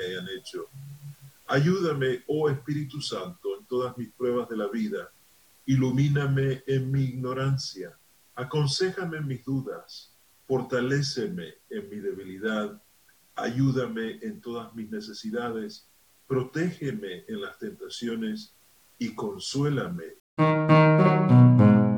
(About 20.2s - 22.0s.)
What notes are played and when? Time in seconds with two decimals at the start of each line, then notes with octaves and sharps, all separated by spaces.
20.39 D#3
20.69 D#3
20.99 F#3
21.29 B2
21.59 G#2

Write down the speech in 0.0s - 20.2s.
hayan hecho Ayúdame, oh Espíritu Santo, en todas mis pruebas de la vida. Ilumíname en mi ignorancia. Aconsejame en mis dudas. Fortaléceme en mi debilidad. Ayúdame en todas mis necesidades. Protégeme en las tentaciones y consuélame